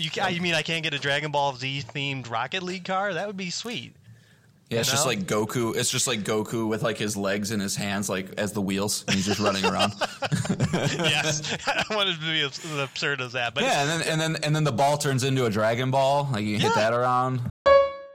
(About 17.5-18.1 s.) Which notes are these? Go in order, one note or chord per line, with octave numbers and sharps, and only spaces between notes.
C#5